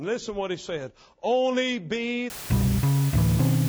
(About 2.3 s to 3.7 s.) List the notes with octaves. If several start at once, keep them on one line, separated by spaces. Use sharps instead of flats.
F#1 C2 B2 G3
C#3
D2 A2 E3
B2 D#3 C4 C#4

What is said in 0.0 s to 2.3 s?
Listen what he said. Only be